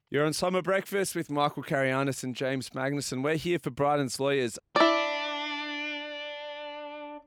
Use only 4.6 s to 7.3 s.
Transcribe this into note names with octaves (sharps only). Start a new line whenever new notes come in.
D4 E4 D5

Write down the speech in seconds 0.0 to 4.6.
You're on Summer Breakfast with Michael Carayannis and James Magnussen. We're here for Bryden's Lawyers.